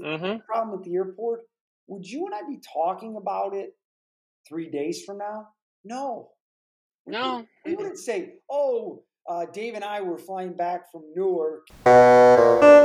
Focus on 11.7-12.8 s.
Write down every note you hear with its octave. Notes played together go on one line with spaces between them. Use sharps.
B2
A#2
D4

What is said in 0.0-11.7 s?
Mm-hmm. problem at the airport, would you and I be talking about it three days from now? No. No, We wouldn't say, oh, uh, Dave and I were flying back from Newark